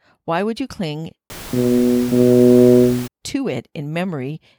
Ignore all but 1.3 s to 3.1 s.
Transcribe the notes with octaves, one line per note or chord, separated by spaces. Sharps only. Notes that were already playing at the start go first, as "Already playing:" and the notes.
B2
B2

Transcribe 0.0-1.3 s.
Why would you cling